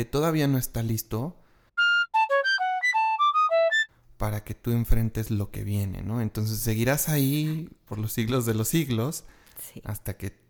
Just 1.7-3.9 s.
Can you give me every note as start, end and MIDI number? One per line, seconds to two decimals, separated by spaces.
1.78 2.02 89
2.14 2.24 81
2.29 2.40 73
2.44 2.59 91
2.59 2.81 78
2.82 2.91 95
2.94 3.15 81
3.19 3.32 86
3.33 3.48 87
3.50 3.68 76
3.71 3.81 93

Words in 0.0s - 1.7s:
todavía no está listo